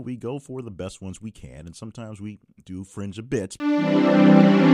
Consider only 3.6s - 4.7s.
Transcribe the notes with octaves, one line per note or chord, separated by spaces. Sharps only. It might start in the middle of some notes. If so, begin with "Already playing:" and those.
Already playing: D4
E3 G3 C4
C#4